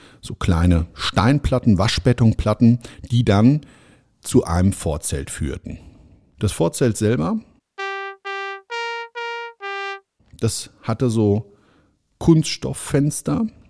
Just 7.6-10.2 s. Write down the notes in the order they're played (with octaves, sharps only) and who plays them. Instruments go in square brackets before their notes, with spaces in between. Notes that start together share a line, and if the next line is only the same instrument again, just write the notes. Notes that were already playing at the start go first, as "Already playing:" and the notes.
[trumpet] G4
G4
A#4
A#4
G4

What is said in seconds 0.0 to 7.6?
so kleine Steinplatten, Waschbetonplatten, die dann zu einem Vorzelt führten. Das Vorzelt selber,